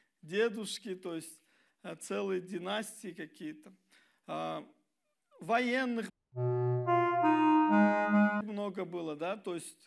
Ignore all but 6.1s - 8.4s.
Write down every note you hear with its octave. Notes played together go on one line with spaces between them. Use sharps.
B2
F4
D#4
G#3
G#3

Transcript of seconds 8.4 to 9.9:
много было, да, то есть,